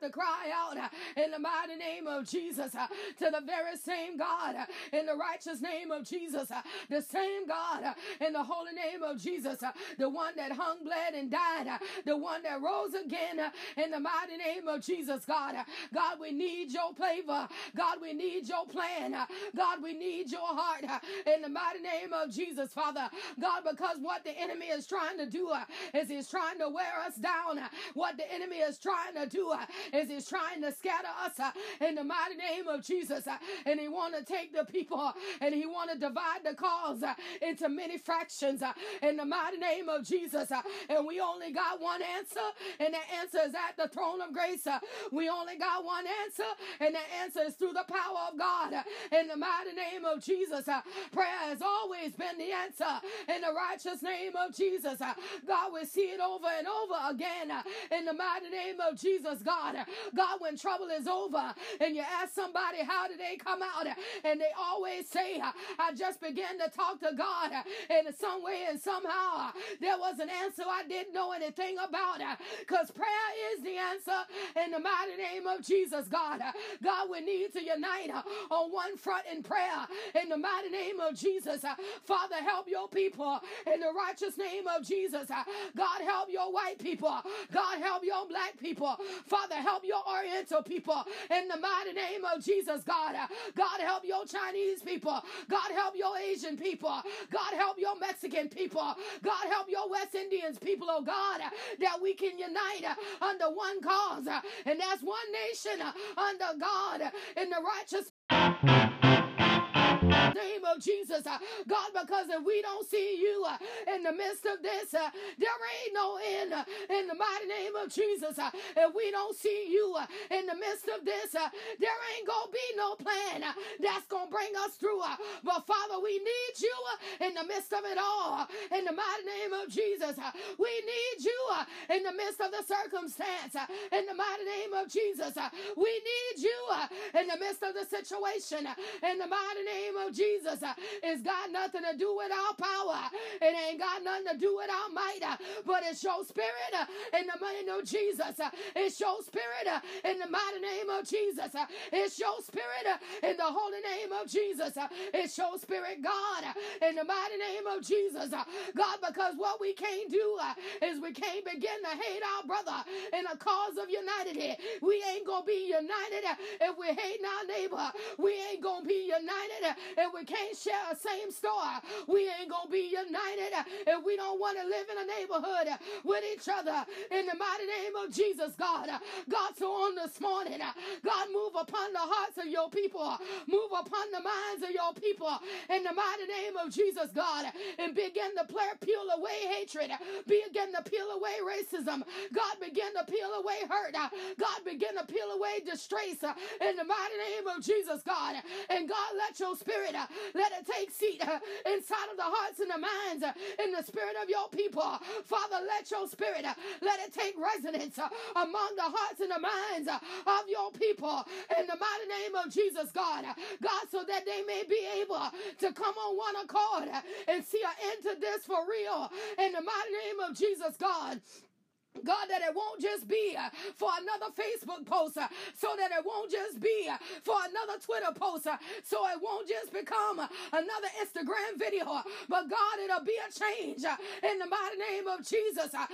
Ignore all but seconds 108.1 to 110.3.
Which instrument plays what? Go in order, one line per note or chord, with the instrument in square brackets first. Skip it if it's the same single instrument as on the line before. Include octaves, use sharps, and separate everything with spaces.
[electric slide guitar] F3 A3 C4 D#4
[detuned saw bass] C#3
[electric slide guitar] A2 F#3 B3 E4 [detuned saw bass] C3
[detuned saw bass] C3 [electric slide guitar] E3 A3 C4 F4
[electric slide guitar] A2 F3 A3 D4 F4
D3 F3 G#3 C#4
[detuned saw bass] F2
[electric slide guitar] C#3 F#3 A3 D4